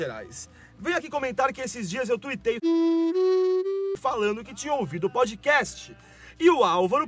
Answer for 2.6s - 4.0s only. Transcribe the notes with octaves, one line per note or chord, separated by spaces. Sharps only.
E4
F#4
G4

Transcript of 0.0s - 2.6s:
Gerais. Veio aqui comentar que esses dias eu tuitei